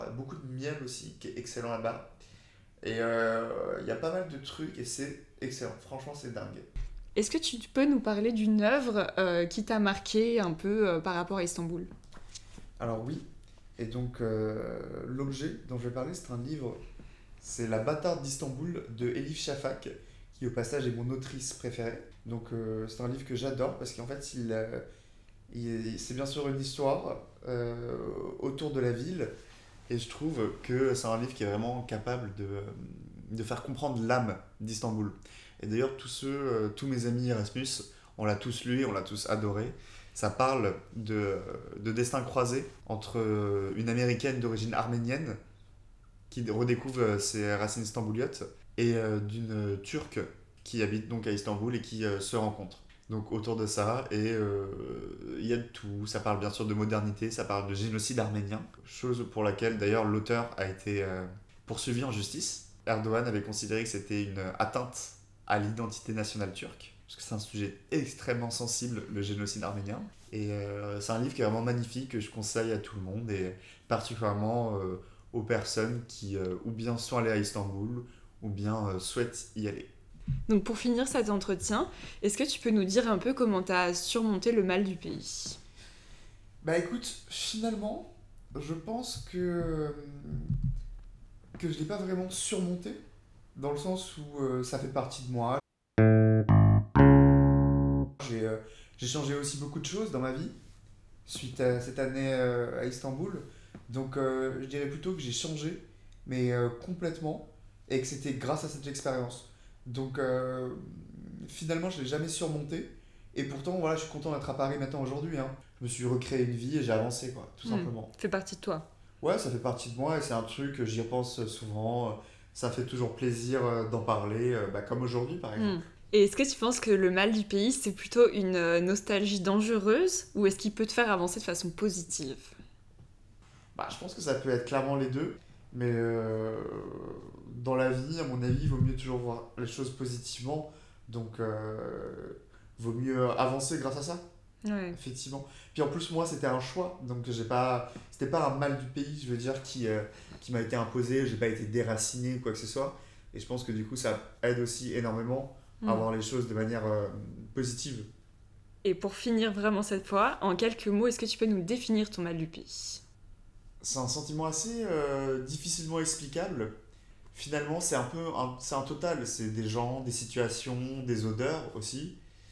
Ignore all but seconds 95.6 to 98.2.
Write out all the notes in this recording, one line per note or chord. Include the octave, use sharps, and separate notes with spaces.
A2
G#1
C#2 C#3